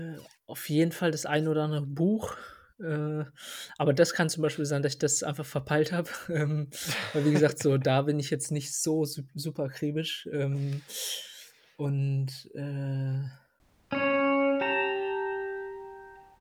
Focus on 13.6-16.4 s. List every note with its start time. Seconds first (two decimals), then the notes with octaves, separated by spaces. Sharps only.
13.92 C#4 C#5
14.61 G4 A5 A#5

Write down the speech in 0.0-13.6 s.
auf jeden Fall das ein oder andere Buch, äh, aber das kann zum Beispiel sein, dass ich das einfach verpeilt habe, ähm, weil wie gesagt, so da bin ich jetzt nicht so sup super akribisch, ähm, und, äh